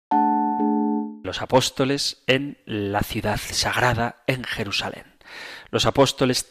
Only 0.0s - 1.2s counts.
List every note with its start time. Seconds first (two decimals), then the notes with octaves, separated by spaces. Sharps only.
0.11 A3 D4 G#4 F#5 A5
0.59 A3 D4 G#4